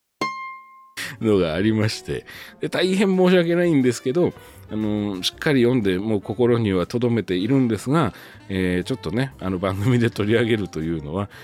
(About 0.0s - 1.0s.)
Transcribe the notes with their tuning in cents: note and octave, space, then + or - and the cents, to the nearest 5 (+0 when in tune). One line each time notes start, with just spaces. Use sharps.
C6 +20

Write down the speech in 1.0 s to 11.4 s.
のがありまして、で大変申し訳ないんですけど、あのしっかり読んでもう心には留めているんですが、えー、ちょっとね、あの番組で取り上げるというのは、